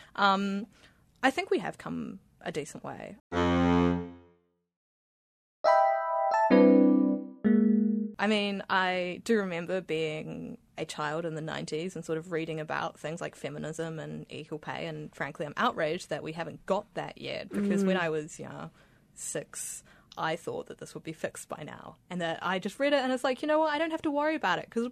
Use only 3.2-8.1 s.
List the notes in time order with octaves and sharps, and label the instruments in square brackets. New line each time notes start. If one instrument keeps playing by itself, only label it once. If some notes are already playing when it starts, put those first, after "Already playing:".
[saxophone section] F2
[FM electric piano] D#5 E5 G5 B5
E5 A5
G3 C4 D4 E4 B4 D5
G#3 A#3